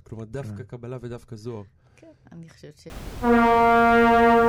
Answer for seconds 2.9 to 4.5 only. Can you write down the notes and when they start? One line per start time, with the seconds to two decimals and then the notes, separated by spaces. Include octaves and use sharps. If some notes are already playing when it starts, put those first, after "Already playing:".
3.24 A#3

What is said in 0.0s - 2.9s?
כלומר דווקא כן. קבלה ודווקא זוהר. כן, אני חושבת ש...